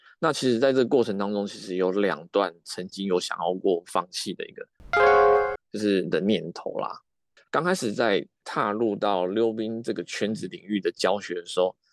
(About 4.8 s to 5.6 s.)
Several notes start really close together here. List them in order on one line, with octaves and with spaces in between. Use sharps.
F5 G#4 C5 C#5 F#5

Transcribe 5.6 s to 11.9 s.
就是的念头啦。刚开始在踏入到溜冰这个圈子领域的教学的时候，